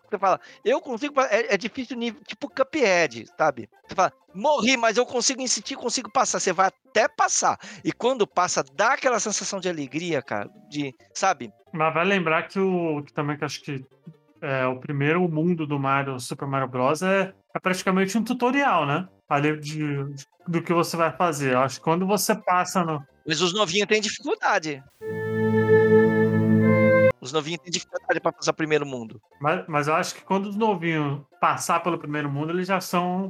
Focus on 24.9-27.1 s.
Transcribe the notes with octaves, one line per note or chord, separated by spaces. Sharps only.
A2 E3 A4
C5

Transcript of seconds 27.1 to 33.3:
Os novinhos têm dificuldade para passar o primeiro mundo. Mas, mas eu acho que quando os novinhos passar pelo primeiro mundo, eles já são